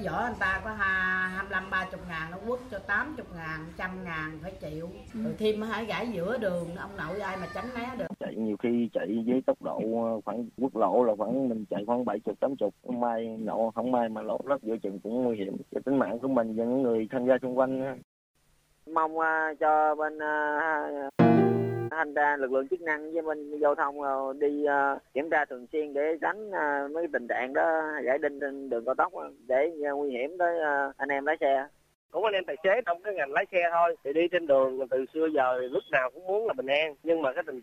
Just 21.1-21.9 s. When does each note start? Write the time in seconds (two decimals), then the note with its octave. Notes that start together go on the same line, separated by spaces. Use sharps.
21.19 A#2 E3
21.37 G4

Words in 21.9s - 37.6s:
thanh tra lực lượng chức năng với bên giao thông uh, đi uh, kiểm tra thường xuyên để tránh uh, mấy tình trạng đó giải đinh trên đường cao tốc để uh, nguy hiểm tới uh, anh em lái xe cũng anh em tài xế trong cái ngành lái xe thôi. Thì đi trên đường từ xưa giờ lúc nào cũng muốn là bình an. Nhưng mà cái tình